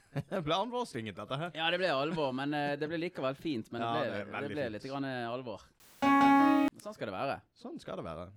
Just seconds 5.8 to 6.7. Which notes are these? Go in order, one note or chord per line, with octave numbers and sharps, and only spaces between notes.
C#4
C#4
D#4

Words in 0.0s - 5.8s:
Det ble alvorsvinget, dette her. Ja, det ble alvor, men eh, det ble likevel fint. Men Ja, det ble, det ble litt grann eh, alvor.